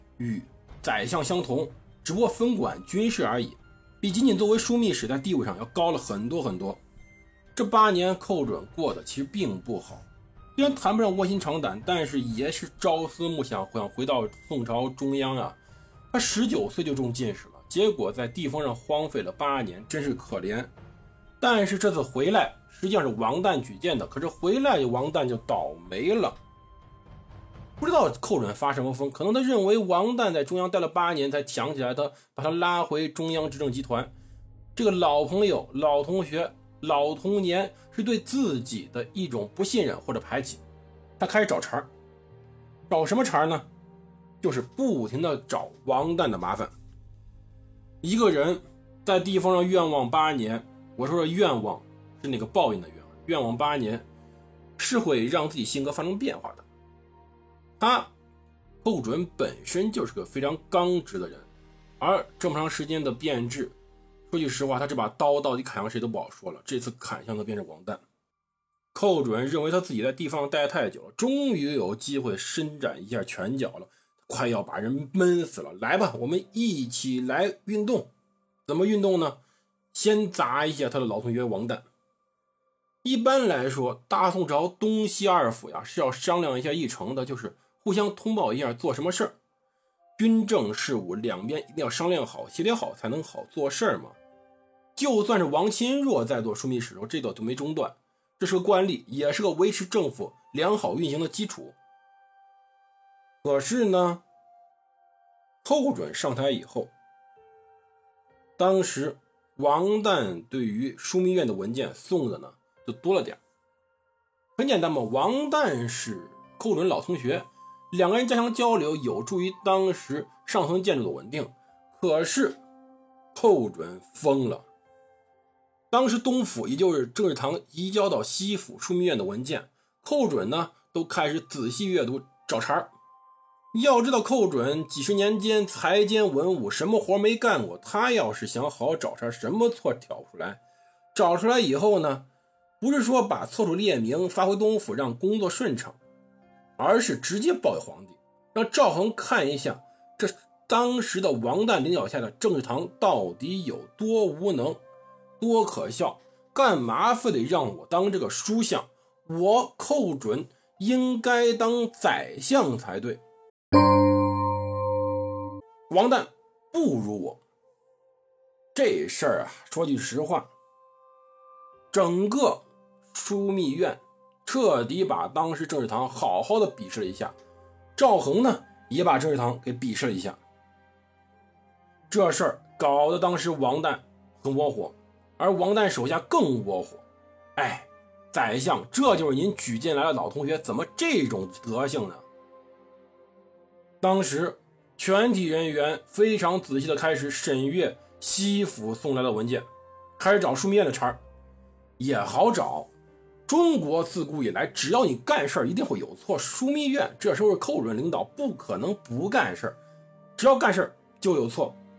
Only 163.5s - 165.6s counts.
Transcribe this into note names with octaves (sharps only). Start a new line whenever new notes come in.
G2 D4 C5 A#5 C6